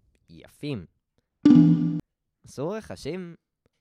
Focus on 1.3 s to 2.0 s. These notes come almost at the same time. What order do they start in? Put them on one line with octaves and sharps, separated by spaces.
D4 B3 E3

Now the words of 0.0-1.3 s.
יפים.